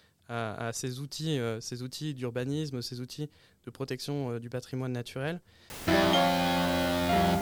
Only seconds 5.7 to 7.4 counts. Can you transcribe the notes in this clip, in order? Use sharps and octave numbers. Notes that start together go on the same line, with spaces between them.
F2 G3 E4
C#5 F5 G7
C2 F5